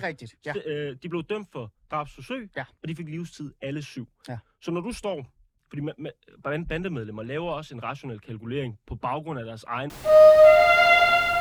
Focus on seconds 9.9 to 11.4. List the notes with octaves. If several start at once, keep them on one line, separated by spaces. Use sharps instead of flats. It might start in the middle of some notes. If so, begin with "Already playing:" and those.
D#5
F5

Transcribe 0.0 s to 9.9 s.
Det er rigtigt. Ja. S- øh, de blev dømt for drabsforsøg, Ja. og de fik livstid alle syv. Ja. Så når du står, fordi ma- ma- band- bandemedlemmer laver også en rationel kalkulering på baggrund af deres egen,